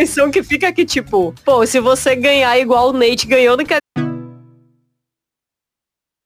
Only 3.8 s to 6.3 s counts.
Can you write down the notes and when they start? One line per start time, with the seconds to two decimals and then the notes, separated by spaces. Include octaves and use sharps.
3.96 B2 D3 B3 E4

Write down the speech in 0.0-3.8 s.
lição que fica aqui, tipo, pô, se você ganhar igual o Nate ganhou, não quer